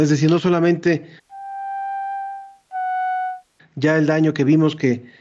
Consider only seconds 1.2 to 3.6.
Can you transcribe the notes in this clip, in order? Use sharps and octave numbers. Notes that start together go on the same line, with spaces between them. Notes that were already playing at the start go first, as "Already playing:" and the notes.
G5
F#5